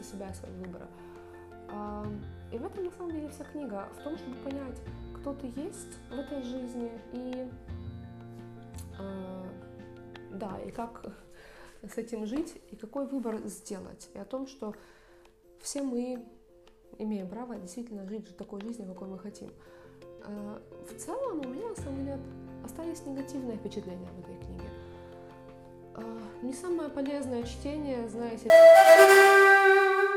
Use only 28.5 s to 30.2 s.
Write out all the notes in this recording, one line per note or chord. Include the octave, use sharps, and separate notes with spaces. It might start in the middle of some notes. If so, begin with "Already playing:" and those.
Already playing: E5
G5
E5
G4
G4